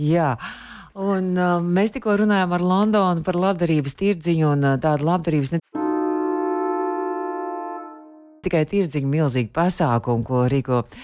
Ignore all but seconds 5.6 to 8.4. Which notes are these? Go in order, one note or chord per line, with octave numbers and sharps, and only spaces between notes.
D#4 F4 F#4 A4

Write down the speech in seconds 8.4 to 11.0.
tikai tirdziņu, milzīgu pasākumu, ko rīko